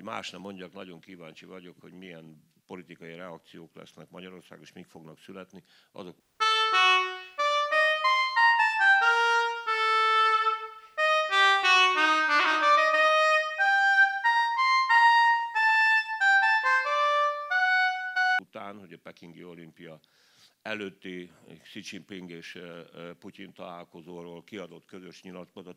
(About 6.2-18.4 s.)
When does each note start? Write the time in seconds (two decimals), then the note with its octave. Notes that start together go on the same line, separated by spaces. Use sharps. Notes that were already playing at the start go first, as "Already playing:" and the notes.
6.41 A4
6.74 F#4
7.39 D5
7.72 D#5
8.04 C6
8.36 A#5
8.59 A5
8.80 G5
9.02 A#4
9.68 A4
10.98 D#5
11.31 G4
11.64 F#4
11.96 D#4
12.29 D4
12.40 F#4
12.45 D#4
12.62 D5
12.78 D#5
12.94 D#5
13.60 G5
14.25 A#5
14.58 C6
14.90 A#5
15.55 A5
16.21 G5
16.42 A5
16.64 C5
16.86 D5
17.51 F#5
18.16 F#5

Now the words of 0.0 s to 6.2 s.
más nem mondjak, nagyon kíváncsi vagyok, hogy milyen politikai reakciók lesznek Magyarország, és mik fognak születni azok